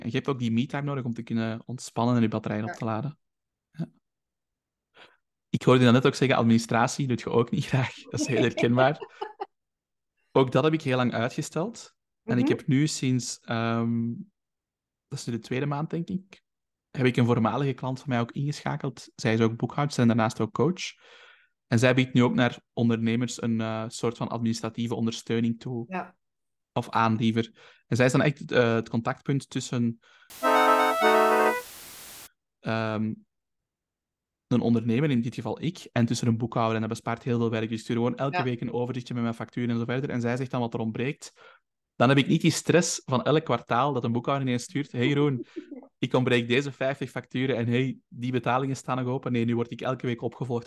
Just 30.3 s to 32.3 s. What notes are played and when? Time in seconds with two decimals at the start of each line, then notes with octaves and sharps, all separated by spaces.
30.43 C4 D#4 A4 E5
30.54 F#5
30.67 E5
30.78 F#5
30.90 E5
31.01 A3 D#4 F#4 A4 F#5
31.13 E5
31.31 B4
31.38 C5
31.45 B4